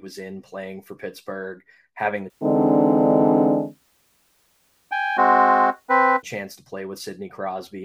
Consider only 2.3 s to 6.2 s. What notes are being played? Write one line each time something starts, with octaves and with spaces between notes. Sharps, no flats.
D3 E3 G#3 C4 D4 D#4
G5 G#5
G#3 C4 F#4
C4 B4